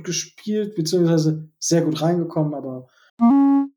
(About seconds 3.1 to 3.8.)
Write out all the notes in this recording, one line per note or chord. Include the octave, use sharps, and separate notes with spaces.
A#3
C#4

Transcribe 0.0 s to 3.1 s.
gespielt, beziehungsweise sehr gut reingekommen, aber